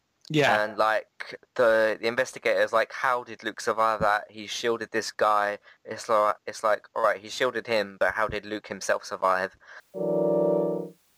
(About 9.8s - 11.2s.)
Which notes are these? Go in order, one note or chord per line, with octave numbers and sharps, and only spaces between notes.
E3 F#3 D4 A4 A#4 D5